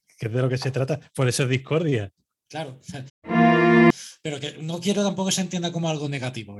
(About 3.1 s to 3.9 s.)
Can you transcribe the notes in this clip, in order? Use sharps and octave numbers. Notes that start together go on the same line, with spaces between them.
E3 A#3 F4